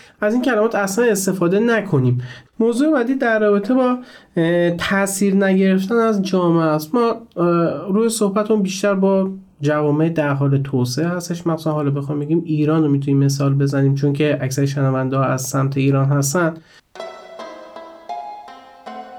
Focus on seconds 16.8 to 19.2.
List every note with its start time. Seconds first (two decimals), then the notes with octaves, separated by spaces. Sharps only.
16.95 F#3 E5
17.39 D#4 E4 C5
17.76 E4
18.09 F5 G#5
18.48 C4
18.86 A3 C4 F#5